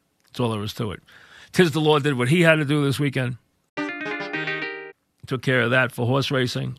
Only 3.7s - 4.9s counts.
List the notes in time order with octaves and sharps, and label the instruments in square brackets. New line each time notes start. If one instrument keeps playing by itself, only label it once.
[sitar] D4 [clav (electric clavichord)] G4
[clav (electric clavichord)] F4
[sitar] G#3 [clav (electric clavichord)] D#4
[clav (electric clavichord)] D4 F4
[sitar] G3
[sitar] D#3 [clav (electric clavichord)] D#4 G4
[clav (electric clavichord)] D#4 G4
G4 A#4